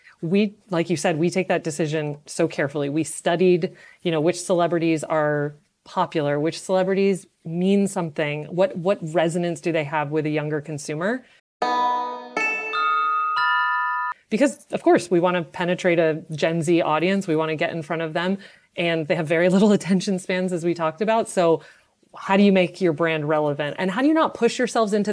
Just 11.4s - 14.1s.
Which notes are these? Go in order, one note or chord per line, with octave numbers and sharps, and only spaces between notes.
B3 D#4
A4 C#7 E7
D#6 F6
B5 F6 A6